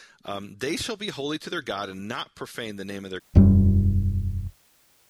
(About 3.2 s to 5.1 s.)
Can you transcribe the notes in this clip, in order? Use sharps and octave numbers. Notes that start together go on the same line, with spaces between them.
E1 F#2 G3